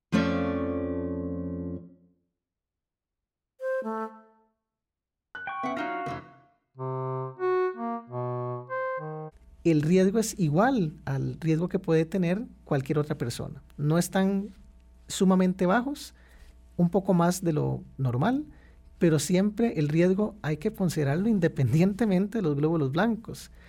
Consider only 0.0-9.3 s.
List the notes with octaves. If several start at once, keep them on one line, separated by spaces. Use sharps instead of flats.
F2 F3 A3 C#4 D5
C5
A3
F#6
G5 C#6
B3 C#4 E5 F#5
F#3 D4 D#4 F4 F#4 F5
F1 F#2 E3 F#3
C3
F#4
A#3
B2
C5
D#3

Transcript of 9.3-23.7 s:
el riesgo es igual al riesgo que puede tener cualquier otra persona. No están sumamente bajos, un poco más de lo normal, pero siempre el riesgo hay que considerarlo independientemente de los glóbulos blancos.